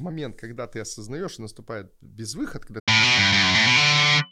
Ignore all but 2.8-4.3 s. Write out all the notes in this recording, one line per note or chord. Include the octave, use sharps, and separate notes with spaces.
A2
B2
G2
G2
F#2
A2
B2
D3